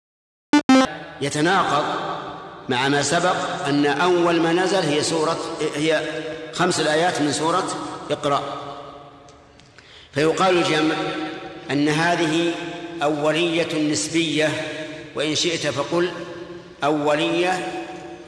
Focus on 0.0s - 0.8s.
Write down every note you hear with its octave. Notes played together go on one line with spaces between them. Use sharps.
D4
C4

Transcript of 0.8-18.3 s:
يتناقض مع ما سبق أن أول ما نزل هي سورة هي خمس الآيات من سورة اقرأ. فيقال الجمع أن هذه أولية نسبية وإن شئت فقل أولية